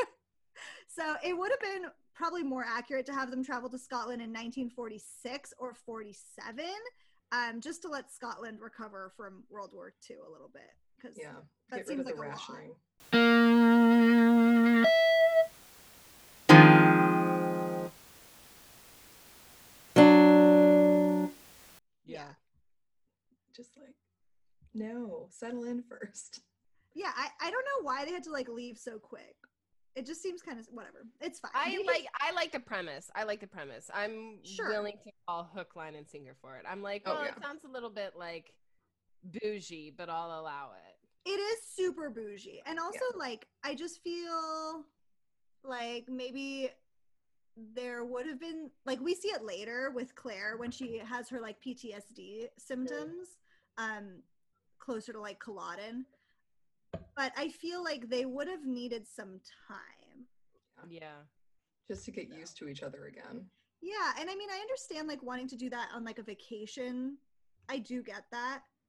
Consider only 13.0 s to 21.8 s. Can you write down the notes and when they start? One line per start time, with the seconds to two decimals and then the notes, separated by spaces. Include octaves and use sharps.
13.14 A#3
14.84 E5
16.49 D#3 F3 G#3 C4
19.96 F#3 D4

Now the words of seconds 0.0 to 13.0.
so it would have been probably more accurate to have them travel to Scotland in 1946 or 47, um, just to let Scotland recover from World War II a little bit. Because Yeah. That Get seems like a lot. rationing.